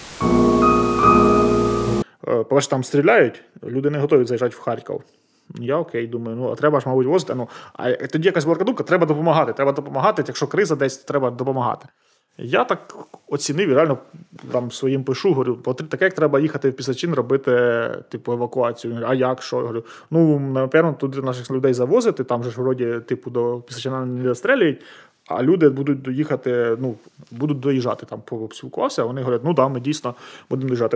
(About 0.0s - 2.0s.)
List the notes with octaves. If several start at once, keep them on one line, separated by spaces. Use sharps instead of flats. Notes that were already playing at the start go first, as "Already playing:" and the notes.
A#1 A#2 F3 G#3 B3 C#6
D#6
D6
A#1 A#2 F3 G#3 B3 D#6
A#2 G#3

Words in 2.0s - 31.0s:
е, по там стріляють, люди не готові заїжджати в Харків. Я окей, думаю, ну а треба ж, мабуть, возити. Ну, а тоді якась була треба допомагати. Треба допомагати. Якщо криза десь, треба допомагати. Я так оцінив і реально там своїм пишу, говорю, таке як треба їхати в Пісачин, робити типу евакуацію. А як що? Говорю, ну напевно, туди наших людей завозити, там же ж вроді, типу, до Пісачина не дострелюють, а люди будуть доїхати, ну, будуть доїжджати там, поспілкувався. Вони говорять, ну да, ми дійсно будемо доїжджати.